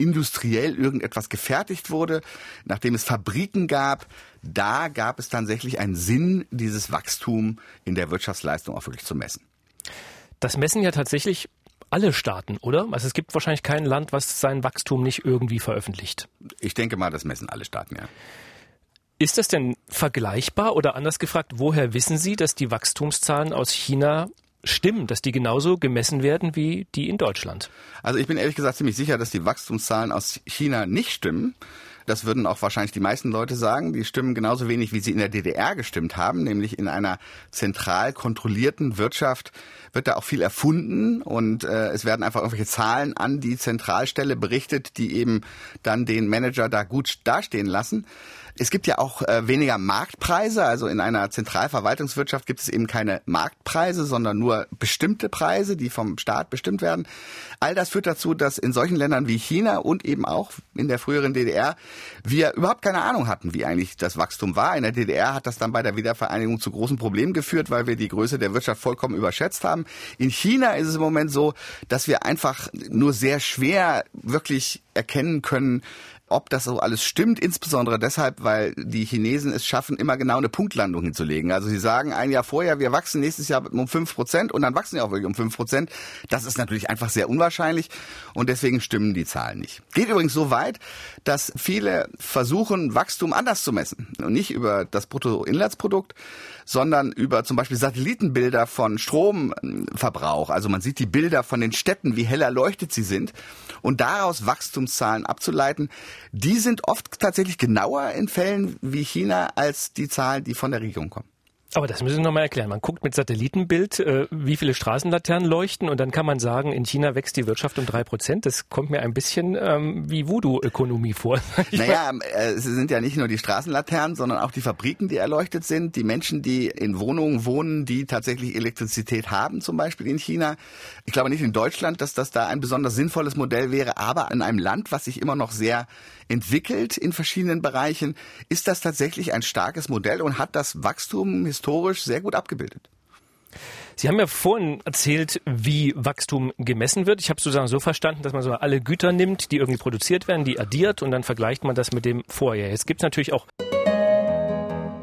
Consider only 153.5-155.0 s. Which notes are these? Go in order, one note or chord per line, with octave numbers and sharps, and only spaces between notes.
B4
C#5
G#3 D#5
B2
E2
G#3
E2